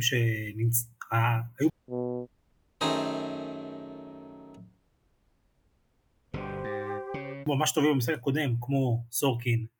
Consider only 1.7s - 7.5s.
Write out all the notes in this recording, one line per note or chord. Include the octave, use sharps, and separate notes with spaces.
B2
F#2 D#3 A3 D#4 G#4 C5
G1 B2 D3 G4 C5
G#2
C#3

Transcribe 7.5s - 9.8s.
ממש טובים במשחק הקודם, כמו סורקין,